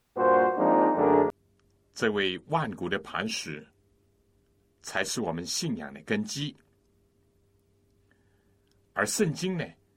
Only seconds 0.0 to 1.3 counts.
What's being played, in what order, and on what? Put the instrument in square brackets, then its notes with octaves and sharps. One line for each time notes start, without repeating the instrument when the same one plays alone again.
[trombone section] G2 A#2 F#4 C5
F3 G#3 A#3 C4 D4 D#4
F#2 D3 A3 D4 G#4 A#4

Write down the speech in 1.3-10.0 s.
这位万古的磐石，才是我们信仰的根基。而圣经呢，